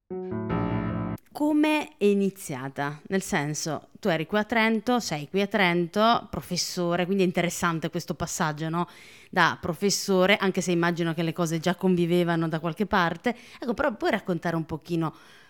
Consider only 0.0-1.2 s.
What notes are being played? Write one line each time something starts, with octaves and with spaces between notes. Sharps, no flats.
F#3
A2
A#1
A2
A#1